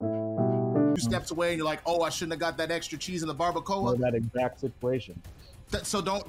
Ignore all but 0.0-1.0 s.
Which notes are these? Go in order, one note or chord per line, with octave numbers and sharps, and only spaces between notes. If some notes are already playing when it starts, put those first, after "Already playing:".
A2 A3 E4
B2 G3 E4 G4
D3 A3 D4